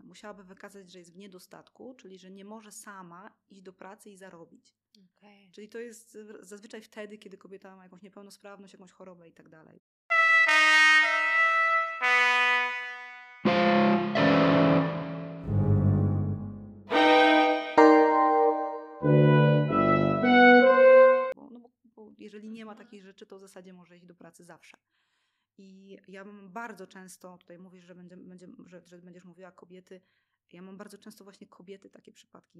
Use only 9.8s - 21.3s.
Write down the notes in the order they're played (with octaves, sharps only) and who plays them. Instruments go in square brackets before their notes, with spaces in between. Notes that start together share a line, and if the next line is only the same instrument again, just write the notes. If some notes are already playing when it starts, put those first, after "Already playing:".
[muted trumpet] E5
D#4
E5
B3
[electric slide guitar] G#3 F4 C5 F5
E3 C#4 A4 C5 D5 E5
[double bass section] G1 G#2
[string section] D#4 B4 E5 G5
[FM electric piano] D#4 A#4 D5 G5 A#5 C6
[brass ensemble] D2 B4
G1 E5
B3 B4 F#5
C5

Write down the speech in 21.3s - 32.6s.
Bo, no bo, bo jeżeli nie ma Mhm. takich rzeczy, to w zasadzie może iść do pracy zawsze. I ja mam bardzo często, tutaj mówisz, że, będzie, będzie, że, że będziesz mówiła kobiety, ja mam bardzo często właśnie kobiety takie przypadki.